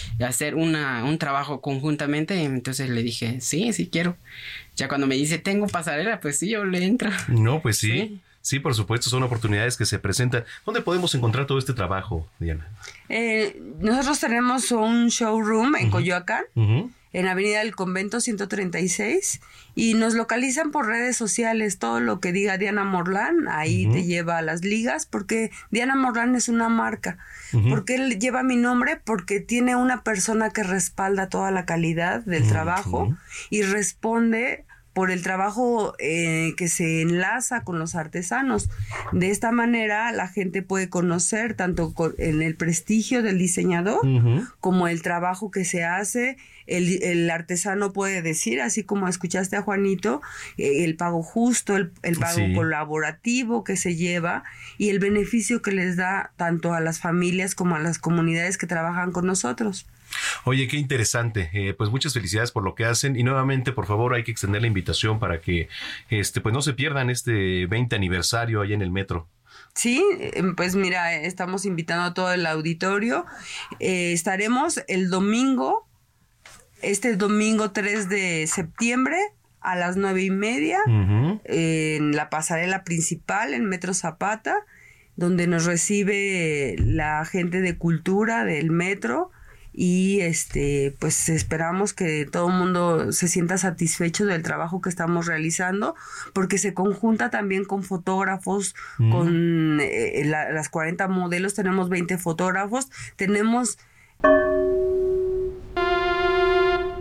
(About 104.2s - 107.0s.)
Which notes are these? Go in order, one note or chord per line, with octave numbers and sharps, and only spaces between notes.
C#4 F#4 D#5 C#6
F4 F#4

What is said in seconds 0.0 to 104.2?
a hacer una un trabajo conjuntamente? Entonces le dije, "Sí, sí quiero." Ya cuando me dice, "Tengo pasarela", pues sí, yo le entro. No, pues sí. Sí, por supuesto, son oportunidades que se presentan. ¿Dónde podemos encontrar todo este trabajo, Diana? Eh, nosotros tenemos un showroom en Coyoacán, en Avenida del Convento 136, y nos localizan por redes sociales. Todo lo que diga Diana Morlán, ahí te lleva a las ligas, porque Diana Morlán es una marca. Ujú. ¿Por qué lleva mi nombre? Porque tiene una persona que respalda toda la calidad del trabajo y responde por el trabajo eh, que se enlaza con los artesanos. De esta manera la gente puede conocer tanto en el prestigio del diseñador como el trabajo que se hace. El, el artesano puede decir, así como escuchaste a Juanito, eh, el pago justo, el, el pago Sí. colaborativo que se lleva y el beneficio que les da tanto a las familias como a las comunidades que trabajan con nosotros. Oye, qué interesante. Eh, pues muchas felicidades por lo que hacen y nuevamente, por favor, hay que extender la invitación para que, este, pues no se pierdan este 20 aniversario allá en el metro. Sí, eh, pues mira, estamos invitando a todo el auditorio. Eh, estaremos el domingo, este domingo 3 de septiembre a las nueve y media en la pasarela principal en Metro Zapata, donde nos recibe la gente de cultura del metro y este pues esperamos que todo el mundo se sienta satisfecho del trabajo que estamos realizando porque se conjunta también con fotógrafos Mm. con eh, la- las 40 modelos tenemos 20 fotógrafos tenemos